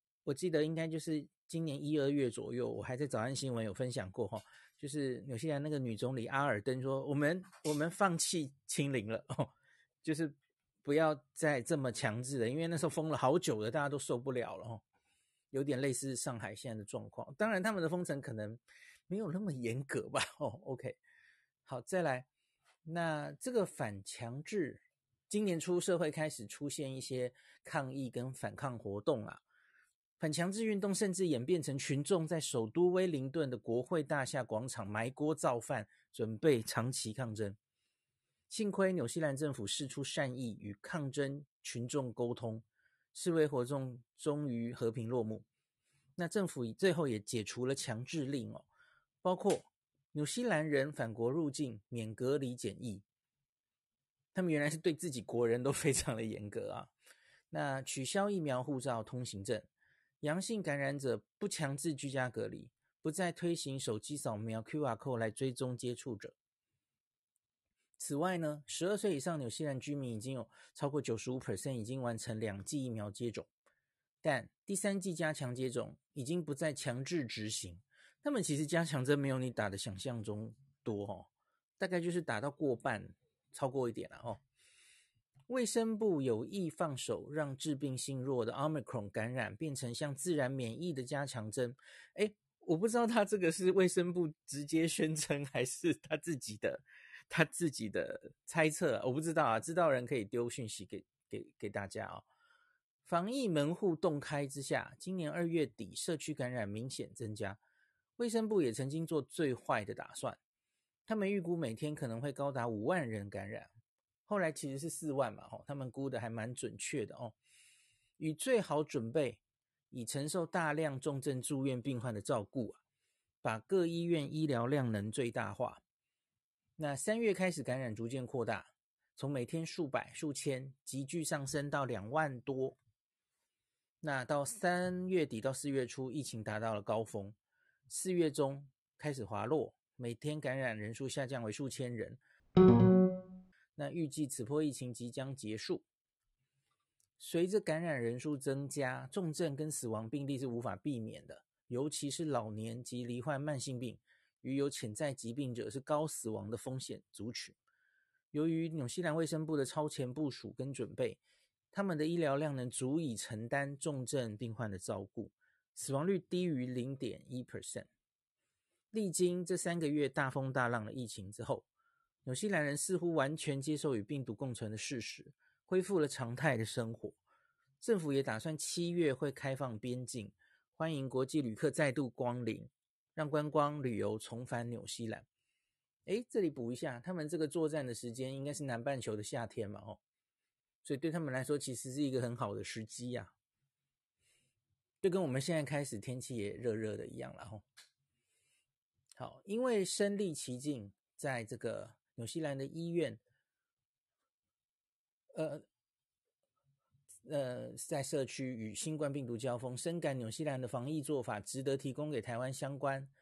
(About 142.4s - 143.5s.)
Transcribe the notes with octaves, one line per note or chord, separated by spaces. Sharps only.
F#3
A#2
F#3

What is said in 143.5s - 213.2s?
那预计此波疫情即将结束。随着感染人数增加，重症跟死亡病例是无法避免的，尤其是老年及罹患慢性病与有潜在疾病者是高死亡的风险族群。由于纽西兰卫生部的超前部署跟准备，他们的医疗量能足以承担重症病患的照顾，死亡率低于零点一 percent。历经这三个月大风大浪的疫情之后，纽西兰人似乎完全接受与病毒共存的事实，恢复了常态的生活。政府也打算七月会开放边境，欢迎国际旅客再度光临，让观光旅游重返纽西兰。诶，这里补一下，他们这个作战的时间应该是南半球的夏天嘛？哦，所以对他们来说，其实是一个很好的时机呀。就跟我们现在开始天气也热热的一样了。吼，好，因为身历其境，在这个。纽西兰的医院，呃呃，在社区与新冠病毒交锋，深感纽西兰的防疫做法值得提供给台湾相关